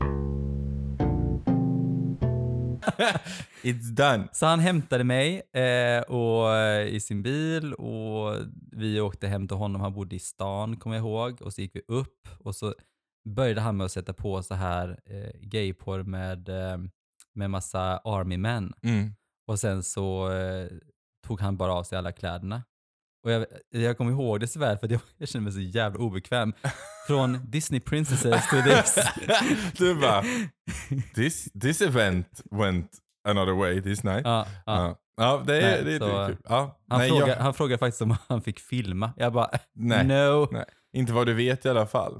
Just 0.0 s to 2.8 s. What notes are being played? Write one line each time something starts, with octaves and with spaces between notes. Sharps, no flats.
C#2
B1 F2 A#2 D3
B2 D3 F3 C4
E2 B2 A3